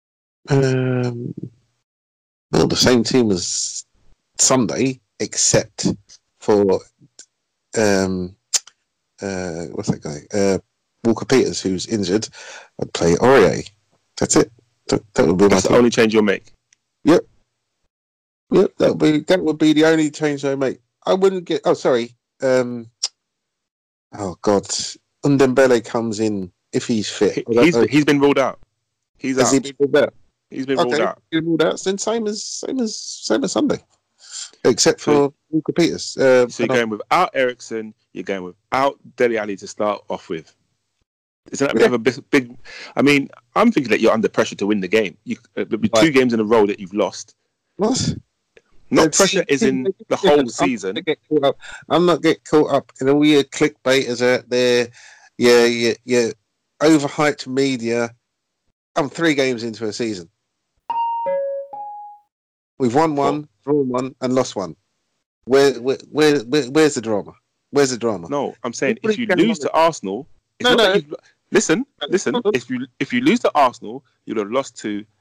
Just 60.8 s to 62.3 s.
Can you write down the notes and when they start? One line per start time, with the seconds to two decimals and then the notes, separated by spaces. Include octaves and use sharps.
60.90 A#5
61.26 C#5
61.73 G#5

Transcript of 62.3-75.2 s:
We've won one, drawn one, and lost one. Where, where, where, where where's the drama? Where's the drama? No, I'm saying if you lose to Arsenal, No, no. listen, listen. If you if you lose to Arsenal, you'd have lost to